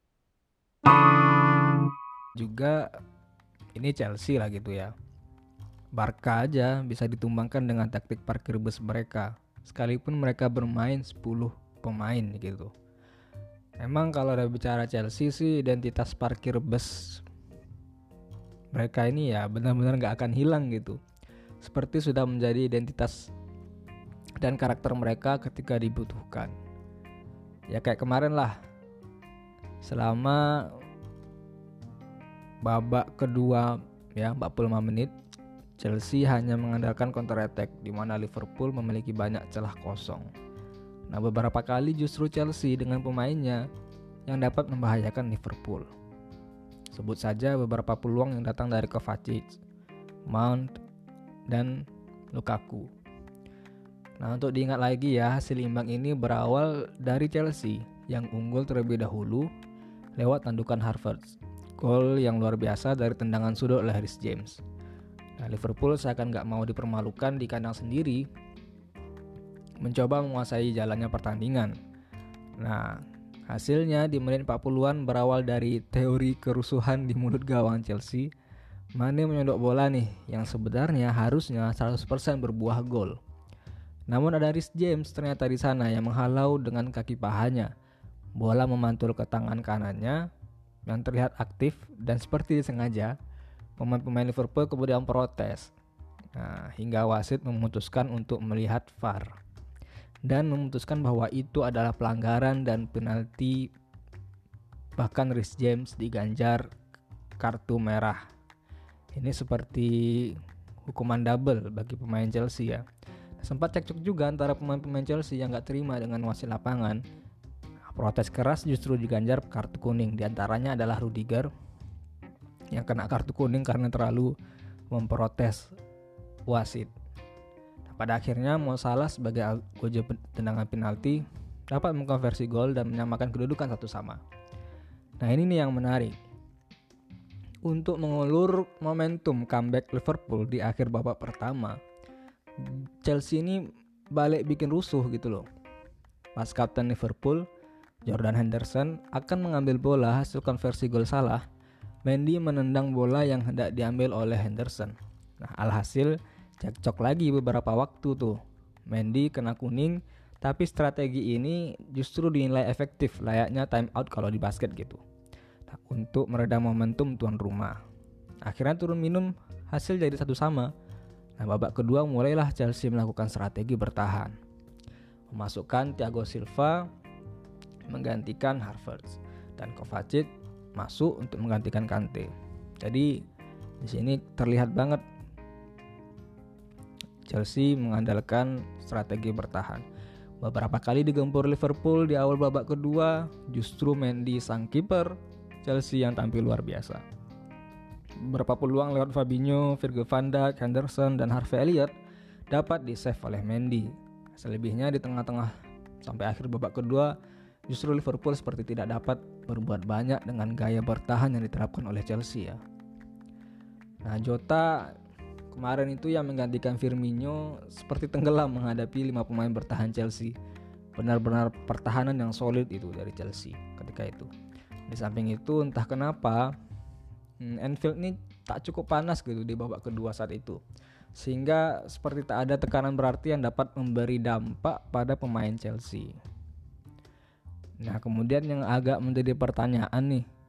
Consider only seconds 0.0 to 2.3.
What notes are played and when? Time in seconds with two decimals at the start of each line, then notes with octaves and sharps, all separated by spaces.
0.86 C#3 E3 D4 A4 B5 C#6 D#6